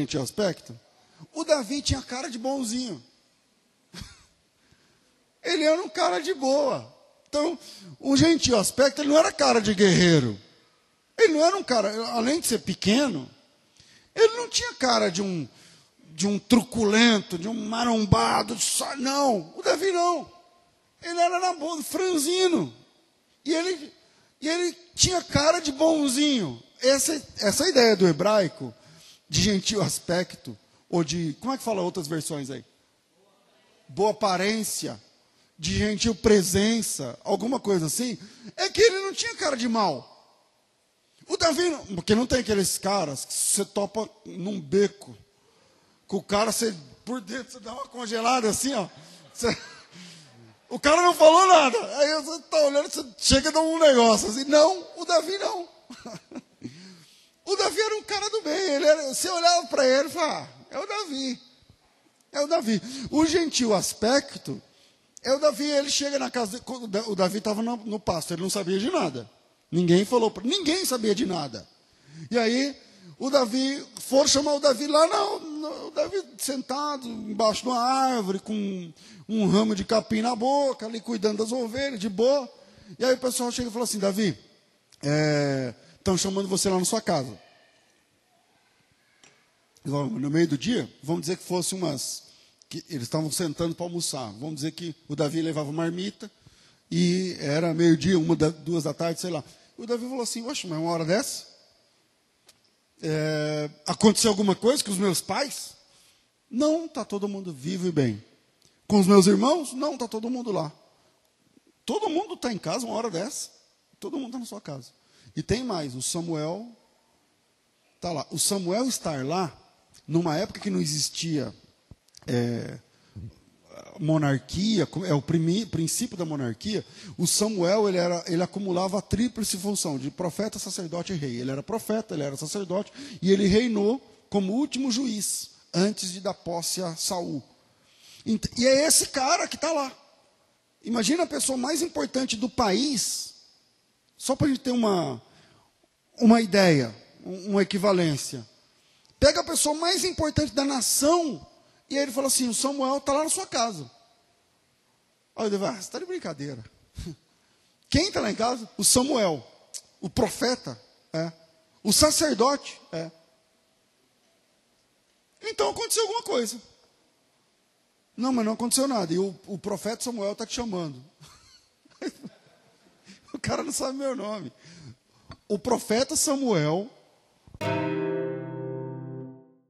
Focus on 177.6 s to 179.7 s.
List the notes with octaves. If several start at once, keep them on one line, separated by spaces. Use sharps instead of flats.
C3 E3 D#4